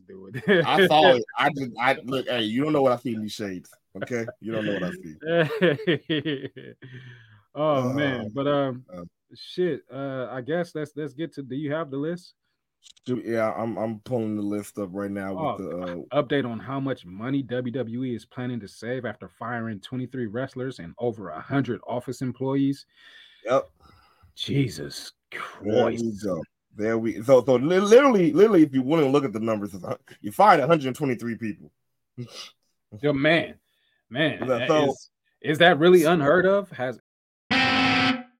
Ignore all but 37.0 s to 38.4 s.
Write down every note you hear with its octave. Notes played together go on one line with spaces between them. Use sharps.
B3 C4